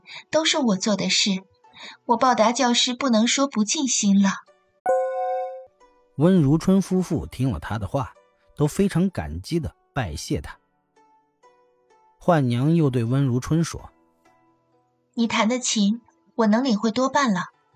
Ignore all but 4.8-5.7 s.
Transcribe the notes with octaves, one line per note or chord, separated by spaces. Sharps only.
C5 F#5